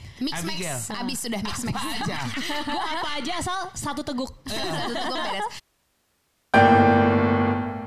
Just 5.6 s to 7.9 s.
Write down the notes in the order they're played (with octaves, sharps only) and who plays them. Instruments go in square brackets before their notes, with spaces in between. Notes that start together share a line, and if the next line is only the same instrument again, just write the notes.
[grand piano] G1 A2 A#3 D5 G5 G6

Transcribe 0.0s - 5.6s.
Mix Abigail. max. Abis sudah mix max. Apa aja? Gua apa aja asal satu teguk. Satu tuh gue beres.